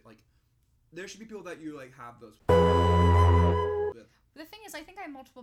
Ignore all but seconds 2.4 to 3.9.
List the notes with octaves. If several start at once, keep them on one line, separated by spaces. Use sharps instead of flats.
F2 G#4 B4 B5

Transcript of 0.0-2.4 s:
like there should be people that you like have those